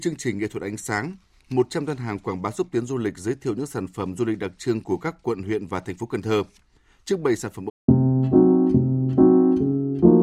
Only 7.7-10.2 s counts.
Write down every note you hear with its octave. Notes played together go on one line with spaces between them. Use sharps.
C3
F#3 C4 D#4 F#4
C3
F#3 C4 D#4 F#4
C#3
F3 A#3 D#4 F#4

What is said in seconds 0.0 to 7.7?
chương trình nghệ thuật ánh sáng, 100 gian hàng quảng bá xúc tiến du lịch giới thiệu những sản phẩm du lịch đặc trưng của các quận huyện và thành phố Cần Thơ, trưng bày sản phẩm